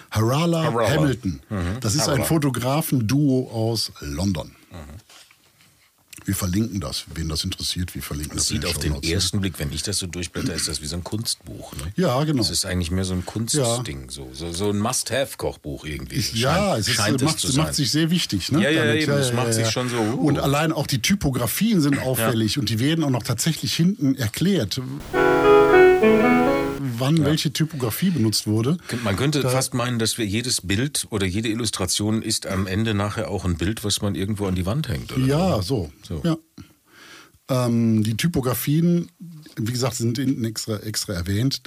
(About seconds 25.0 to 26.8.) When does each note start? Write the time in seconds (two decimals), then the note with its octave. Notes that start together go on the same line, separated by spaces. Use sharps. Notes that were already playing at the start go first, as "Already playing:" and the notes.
25.14 C#3 E3 F#4
25.43 G#4
25.69 G#4
25.73 F#4
26.01 C#3 E3 A3
26.18 A3
26.23 B3
26.46 C#4